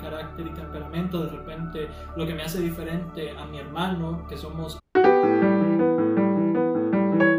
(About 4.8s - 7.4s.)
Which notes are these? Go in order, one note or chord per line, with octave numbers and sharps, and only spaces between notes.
F#4
B3 G4
A2
G3
E3
B3
A2
G3
E3
B3
A2
G3
E3
C#5